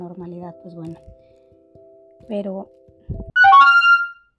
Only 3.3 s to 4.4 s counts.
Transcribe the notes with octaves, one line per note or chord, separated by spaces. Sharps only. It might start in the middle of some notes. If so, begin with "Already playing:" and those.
F#6
G5
C#6
F6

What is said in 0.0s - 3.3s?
normalidad pues bueno. Pero